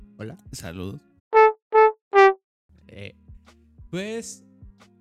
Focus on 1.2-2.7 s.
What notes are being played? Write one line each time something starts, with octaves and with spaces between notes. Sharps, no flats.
A4
A4
G4